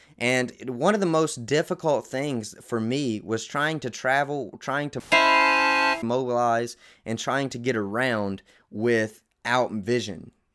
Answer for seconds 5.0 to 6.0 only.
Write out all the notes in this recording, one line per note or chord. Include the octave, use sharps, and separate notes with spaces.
C#4 E4 C5 E5 G#5 A5 C7 F7